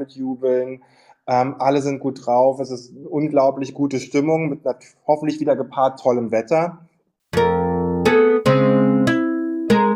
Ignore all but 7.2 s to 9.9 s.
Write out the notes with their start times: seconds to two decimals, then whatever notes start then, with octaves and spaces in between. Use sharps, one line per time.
7.33 F2 A#4
8.05 B3 G#4 A4
8.46 C#3 G#3 C4
9.07 E4
9.70 G#3 A#4